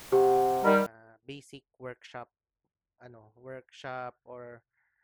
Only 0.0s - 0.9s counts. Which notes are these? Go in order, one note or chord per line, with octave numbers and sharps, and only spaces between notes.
C3 G4 F#5
D#3 G3 A#4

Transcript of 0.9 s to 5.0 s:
basic workshop ano, workshop or